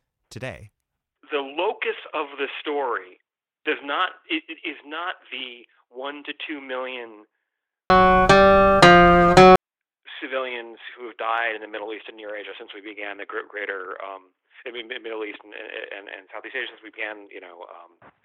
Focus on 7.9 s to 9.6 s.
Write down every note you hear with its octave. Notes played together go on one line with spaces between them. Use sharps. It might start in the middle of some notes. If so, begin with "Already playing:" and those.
Already playing: F#3
G3
F3
F#3